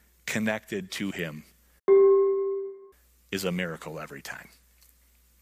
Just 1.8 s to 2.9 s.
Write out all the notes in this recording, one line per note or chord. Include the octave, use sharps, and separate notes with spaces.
G4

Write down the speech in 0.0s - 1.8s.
connected to him